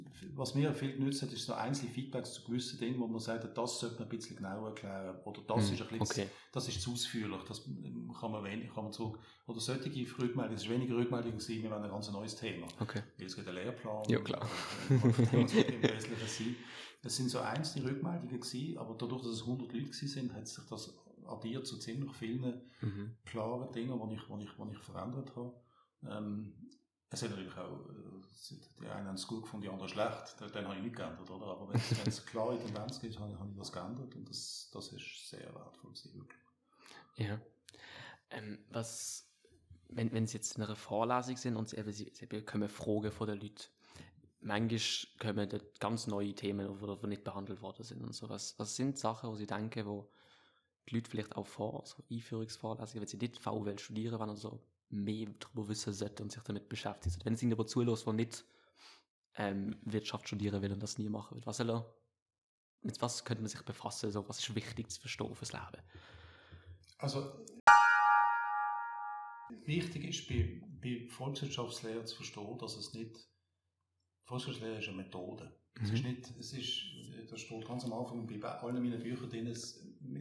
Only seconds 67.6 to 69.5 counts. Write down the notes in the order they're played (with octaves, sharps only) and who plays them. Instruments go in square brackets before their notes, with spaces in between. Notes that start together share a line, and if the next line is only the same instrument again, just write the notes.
[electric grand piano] G#5 A#5 D6 F6 F#6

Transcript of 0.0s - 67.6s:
Was mir viel genützt hat, ist so einzelne Feedbacks zu gewissen Dingen, wo man sagt, das sollte man ein bisschen genauer erklären. Oder das Hm, ist ein bisschen, okay. das ist zu ausführlich. Das ähm, kann man wenig, kann man zurück. Oder solche Rückmeldungen, es ist weniger Rückmeldungen gewesen, wir wollen ein ganz neues Thema. Okay. Weil es gibt einen Lehrplan. Ja, klar. Es sind so einzelne Rückmeldungen gewesen, aber dadurch, dass es 100 Leute gewesen sind, hat sich das addiert zu ziemlich vielen Mhm. klaren Dinge, die ich, die ich, die ich verändert habe. Ähm, es hat natürlich auch, äh, die einen haben es gut gefunden, die anderen schlecht. Den, den habe ich nicht geändert, oder? Aber wenn es- klare Tendenz gibt, habe, ich- habe ich das geändert und das, das ist sehr wertvoll gewesen, wirklich. Ja. Ähm, was, wenn, wenn Sie jetzt in einer Vorlesung sind und Sie, eben, Sie, Sie bekommen Fragen von den Leuten, manchmal kommen dort ganz neue Themen, die nicht behandelt worden sind und so. Was, was sind Sachen, wo Sie denken, wo die Leute vielleicht auch vor, so Einführungsvorlesungen, wenn sie nicht VWL studieren wollen oder so, mehr darüber wissen sollten und sich damit beschäftigen sollten. Wenn es ihnen aber zulässt, der nicht ähm, Wirtschaft studieren will und das nie machen will, was soll er, mit was könnte man sich befassen, so, was ist wichtig zu verstehen fürs Leben? Also,